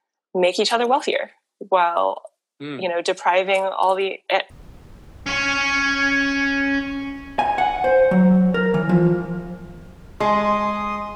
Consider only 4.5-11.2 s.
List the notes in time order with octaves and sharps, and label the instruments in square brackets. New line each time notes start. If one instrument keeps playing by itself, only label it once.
[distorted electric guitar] C#4 C#5
[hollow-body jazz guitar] G#5
F#5
C5
F#3
A#4
E3
F3
[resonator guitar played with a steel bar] G#3 [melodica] C6 D#6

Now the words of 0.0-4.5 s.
make each other wealthier while mm. you know depriving all the